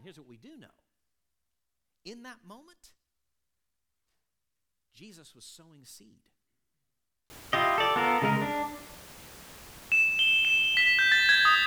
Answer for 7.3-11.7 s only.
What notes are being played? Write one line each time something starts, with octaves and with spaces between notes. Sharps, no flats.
E4 F4 G4 D#5
A4 D5
B3 F4 A4 A#4
C#3 G#3 A#4
D4
E7
G7
E7
B6
G6
A6
G#6
D#6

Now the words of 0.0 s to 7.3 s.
Here's what we do know. In that moment, Jesus was sowing seed.